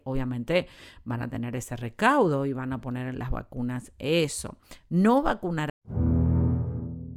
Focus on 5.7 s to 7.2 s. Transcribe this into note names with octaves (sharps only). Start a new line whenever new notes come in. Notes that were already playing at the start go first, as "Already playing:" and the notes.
A1 E2 B2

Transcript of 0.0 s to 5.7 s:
obviamente van a tener ese recaudo y van a poner en las vacunas eso. No vacunar